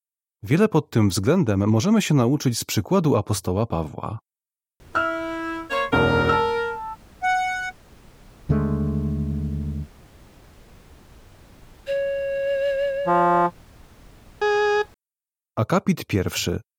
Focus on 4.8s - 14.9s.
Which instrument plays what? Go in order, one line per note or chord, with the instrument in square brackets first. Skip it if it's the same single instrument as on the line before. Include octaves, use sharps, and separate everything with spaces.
[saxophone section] E4 [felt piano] E6 F6
[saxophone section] A#3 C5 C#5
[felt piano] E1 B1 F#2 [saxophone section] A#4
[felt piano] A5 E6
[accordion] F#5
[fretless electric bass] D#2 D3 G#3 A3
[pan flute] C#5
[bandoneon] F3
[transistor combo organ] G#4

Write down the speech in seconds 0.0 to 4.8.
Wiele pod tym względem możemy się nauczyć z przykładu apostoła Pawła.